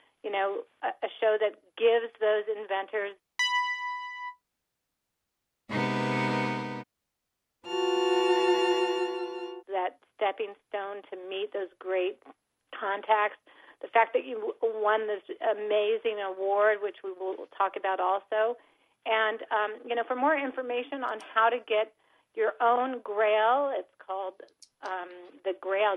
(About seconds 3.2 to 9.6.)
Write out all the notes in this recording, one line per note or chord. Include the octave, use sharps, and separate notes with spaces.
B5
C3 G#3 B3 D#4 A#4 B4
F4 F#4 B4 A5 F6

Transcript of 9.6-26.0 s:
that stepping stone to meet those great contacts. The fact that you won this amazing award, which we will talk about also, and um, you know, for more information on how to get your own Grayl, it's called um, the Grayl,